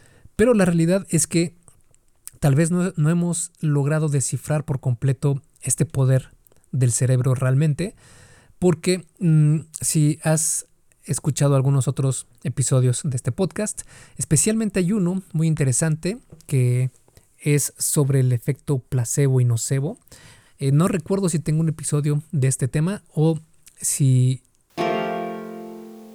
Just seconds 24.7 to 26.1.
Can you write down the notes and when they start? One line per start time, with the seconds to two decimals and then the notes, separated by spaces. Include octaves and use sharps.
24.78 F3 A3 G4 A#4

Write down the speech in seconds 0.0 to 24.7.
Pero la realidad es que tal vez no, hemos logrado descifrar por completo este poder del cerebro realmente, porque mm, si has escuchado algunos otros episodios de este podcast, especialmente hay uno muy interesante que es sobre el efecto placebo y nocebo. Eh, no recuerdo si tengo un episodio de este tema o si